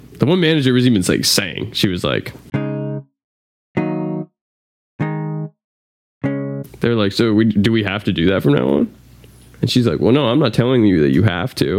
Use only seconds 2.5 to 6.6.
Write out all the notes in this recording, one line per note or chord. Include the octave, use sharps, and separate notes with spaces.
C#3 G#3 D#4
D#3 F#3 A#3 D#4
D#3 G#3 D#4
C#3 G#3 C#4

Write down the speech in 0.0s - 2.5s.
The one manager was even like saying, she was like,